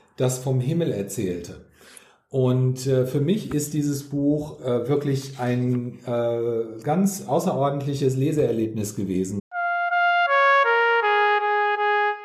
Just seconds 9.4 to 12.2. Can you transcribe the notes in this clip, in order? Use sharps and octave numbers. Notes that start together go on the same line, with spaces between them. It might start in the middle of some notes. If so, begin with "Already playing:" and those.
F5
F5
C#5
A#4
G#4
G#4
G#4